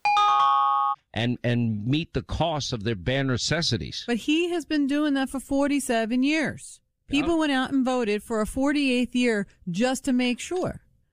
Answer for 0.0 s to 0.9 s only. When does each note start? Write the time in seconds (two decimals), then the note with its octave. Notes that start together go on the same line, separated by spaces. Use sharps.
0.05 G#5
0.17 D#6
0.28 C#6
0.40 C#6